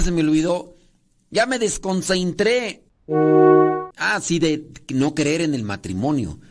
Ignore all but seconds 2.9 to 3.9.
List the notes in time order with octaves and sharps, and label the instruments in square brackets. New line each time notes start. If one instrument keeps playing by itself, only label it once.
[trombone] D#3 [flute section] F#4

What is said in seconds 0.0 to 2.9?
se me olvidó. Ya me desconcentré.